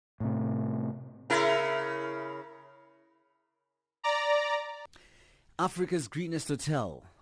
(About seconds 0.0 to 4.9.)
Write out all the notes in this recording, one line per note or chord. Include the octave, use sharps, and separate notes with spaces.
A2 C3
C#3 E4 A#4
D5 A#5